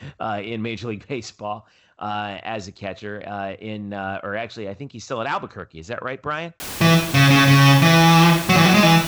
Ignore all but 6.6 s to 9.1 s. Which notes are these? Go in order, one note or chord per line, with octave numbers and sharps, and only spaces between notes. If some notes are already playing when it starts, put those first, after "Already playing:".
E3
C#3
C#3
C#3
E3
F#3
E3
F#3
G#3
E3